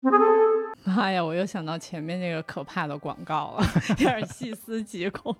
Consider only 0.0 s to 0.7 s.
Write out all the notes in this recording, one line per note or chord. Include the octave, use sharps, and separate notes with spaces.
C4
G#4
A4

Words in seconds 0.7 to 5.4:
妈呀，我又想到前面那个可怕的广告了，有点细思极恐。